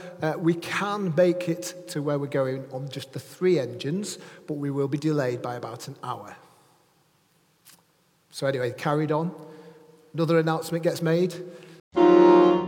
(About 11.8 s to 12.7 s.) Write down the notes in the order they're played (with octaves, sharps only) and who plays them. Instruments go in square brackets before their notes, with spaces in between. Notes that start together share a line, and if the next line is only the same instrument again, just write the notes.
[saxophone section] D#2 F3 F#3 F4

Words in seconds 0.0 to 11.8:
uh, we can make it to where we're going on just the three engines, but we will be delayed by about an hour. So, anyway, carried on. Another announcement gets made.